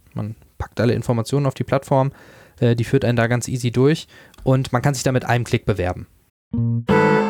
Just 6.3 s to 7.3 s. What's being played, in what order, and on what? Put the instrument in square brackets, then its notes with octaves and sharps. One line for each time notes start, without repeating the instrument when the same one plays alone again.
[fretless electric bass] A#2 A#3
[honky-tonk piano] G#1 G#2 [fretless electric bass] D#3 G3 [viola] A4 [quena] B4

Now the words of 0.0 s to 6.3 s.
Man packt alle Informationen auf die Plattform, äh, die führt einen da ganz easy durch und man kann sich da mit einem Klick bewerben.